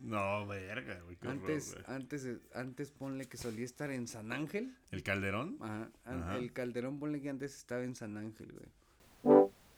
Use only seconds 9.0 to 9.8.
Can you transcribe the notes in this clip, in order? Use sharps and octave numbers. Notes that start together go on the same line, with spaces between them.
D3 G3 B3